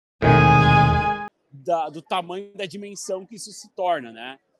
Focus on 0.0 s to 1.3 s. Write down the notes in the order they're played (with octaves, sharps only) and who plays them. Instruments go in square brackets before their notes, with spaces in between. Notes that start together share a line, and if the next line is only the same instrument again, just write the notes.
[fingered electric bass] E1 D#2 C3 [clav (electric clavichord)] A2 D#3 [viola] G#3 G#5